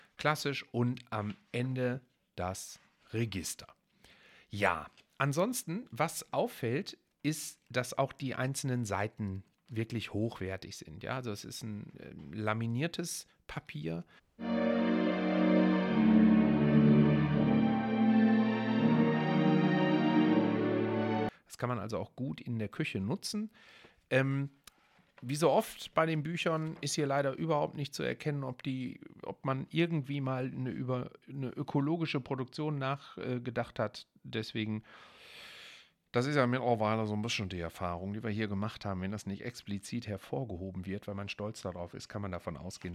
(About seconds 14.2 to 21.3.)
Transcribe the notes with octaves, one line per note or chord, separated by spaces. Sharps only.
F#2 F#3 A#3 D#4 D5
C5
D5
D#2 D3 F#3 A3 D#4
D5
A#2 A3 C4 G5
A5
A#5
G2 D#3 F#3 A#3 D#4 A#5
G5
G5
A2 F#3 A3 D4
F#5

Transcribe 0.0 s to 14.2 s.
klassisch und am Ende das Register. Ja, ansonsten, was auffällt, ist, dass auch die einzelnen Seiten wirklich hochwertig sind. Ja, also es ist ein äh, laminiertes Papier,